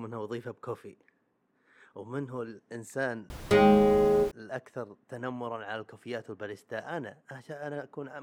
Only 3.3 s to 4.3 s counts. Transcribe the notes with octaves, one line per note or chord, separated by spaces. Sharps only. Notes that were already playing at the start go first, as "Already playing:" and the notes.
D#2 G#3